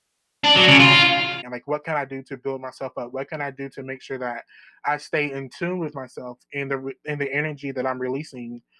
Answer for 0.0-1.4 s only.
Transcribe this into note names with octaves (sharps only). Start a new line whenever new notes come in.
D4
F#3
C#3
F4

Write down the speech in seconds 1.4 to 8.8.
And like, what can I do to build myself up? What can I do to make sure that I stay in tune with myself and the and the energy that I'm releasing